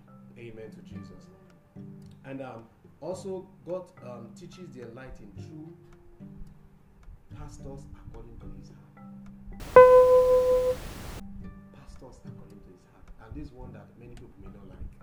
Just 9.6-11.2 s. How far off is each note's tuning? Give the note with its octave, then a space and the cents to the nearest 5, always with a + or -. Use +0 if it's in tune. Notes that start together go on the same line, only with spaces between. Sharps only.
B4 +40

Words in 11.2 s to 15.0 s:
Pastors according to his heart. And this one that many people may not like.